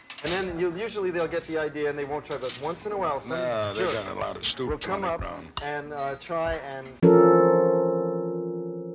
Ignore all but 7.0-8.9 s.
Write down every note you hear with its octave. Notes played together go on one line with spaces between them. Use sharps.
E3 F3 C#4 A4 A#4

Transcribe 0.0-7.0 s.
And then you'll, usually they'll get the idea and they won't try. But once in a while, some No, they jerk got a lot of stupid will come running up around. and uh, try and